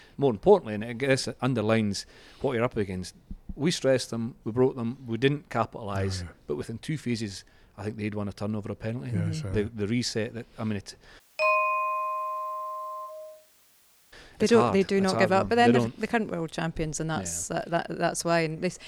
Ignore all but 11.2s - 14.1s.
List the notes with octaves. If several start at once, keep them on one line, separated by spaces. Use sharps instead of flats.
D#5 C6